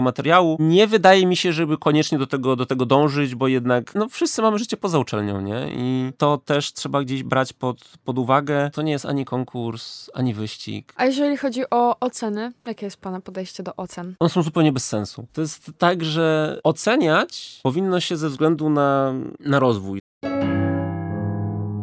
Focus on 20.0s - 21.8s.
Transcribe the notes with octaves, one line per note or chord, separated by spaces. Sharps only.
C#4 C#5 E5
G2 E3
G#2